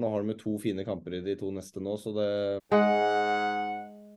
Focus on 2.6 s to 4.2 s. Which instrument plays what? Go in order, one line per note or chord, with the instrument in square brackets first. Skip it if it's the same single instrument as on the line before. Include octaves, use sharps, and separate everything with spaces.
[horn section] G#2 F#5 [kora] G#3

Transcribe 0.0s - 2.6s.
Nå har de to fine kamper i de to neste nå, så det,